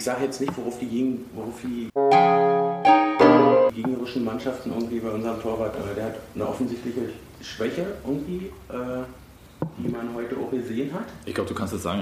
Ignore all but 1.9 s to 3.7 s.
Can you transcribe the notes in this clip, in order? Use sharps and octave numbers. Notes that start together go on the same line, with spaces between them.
C#3
F3 G#4 G5
D#4 C#5 G5
D#2 B2 B3 D4
C#3
C5